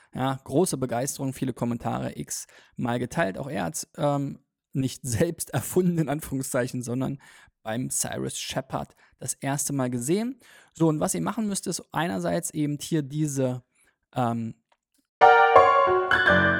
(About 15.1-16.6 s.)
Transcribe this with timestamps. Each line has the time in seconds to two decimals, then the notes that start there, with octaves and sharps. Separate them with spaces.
15.21 A#4 D5 F#5 G5 A#5 F6
15.56 C#5 C6 C#6
15.87 F#4
16.11 F#6 G#6 A6
16.26 F#1 D5 G6 A6